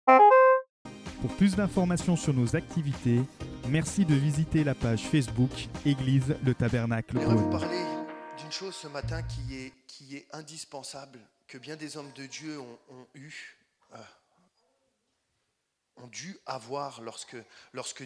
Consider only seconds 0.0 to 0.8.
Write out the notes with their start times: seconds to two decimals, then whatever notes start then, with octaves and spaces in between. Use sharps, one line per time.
0.08 C4
0.19 G#4
0.31 C5